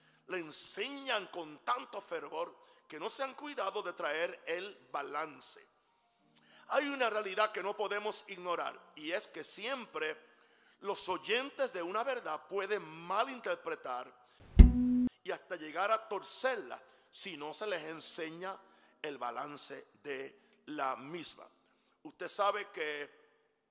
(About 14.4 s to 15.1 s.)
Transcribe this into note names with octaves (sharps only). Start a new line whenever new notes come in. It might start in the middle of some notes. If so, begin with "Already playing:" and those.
B3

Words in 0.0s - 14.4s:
le enseñan con tanto fervor que no se han cuidado de traer el balance. Hay una realidad que no podemos ignorar y es que siempre los oyentes de una verdad pueden malinterpretar